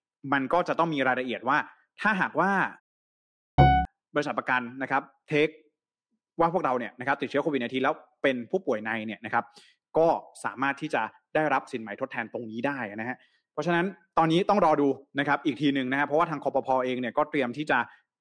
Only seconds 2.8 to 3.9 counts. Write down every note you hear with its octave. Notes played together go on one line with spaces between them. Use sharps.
C#2 C#3 F3 F#5